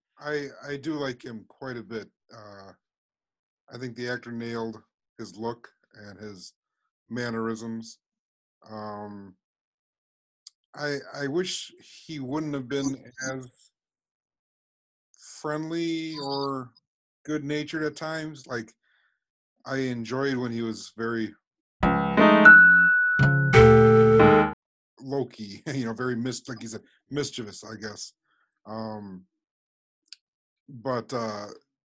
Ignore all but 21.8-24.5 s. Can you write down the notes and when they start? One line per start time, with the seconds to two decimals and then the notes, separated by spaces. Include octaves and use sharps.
21.83 C#2 F3 C#4
22.17 G#3 A3 D#4
22.45 E6 F#6
23.19 C#3 F3
23.54 D2 A#2 G4 A4
24.19 D#2 G#3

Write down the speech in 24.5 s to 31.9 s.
Loki, you know, very mis like he said, mischievous, I guess. Um, but uh,